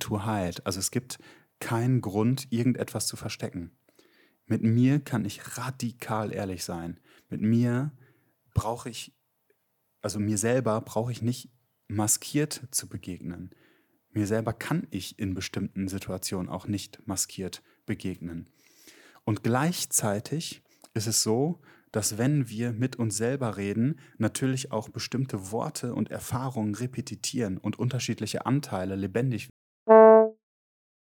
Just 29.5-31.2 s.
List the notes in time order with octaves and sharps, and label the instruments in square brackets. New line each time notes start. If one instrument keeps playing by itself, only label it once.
[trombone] A3